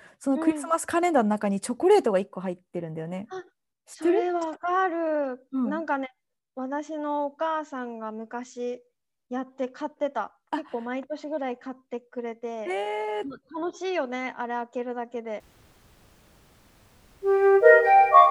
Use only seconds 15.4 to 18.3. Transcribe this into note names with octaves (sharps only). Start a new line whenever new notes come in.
G4
A#4 B4 D#5
G5
D#5 F5 C#6 D6